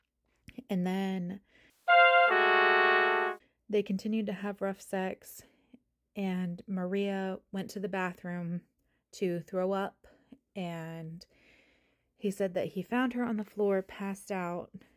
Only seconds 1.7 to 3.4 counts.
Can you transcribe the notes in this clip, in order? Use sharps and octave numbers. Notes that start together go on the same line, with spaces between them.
C5 F5
G#3 A3 F#4 G4 A4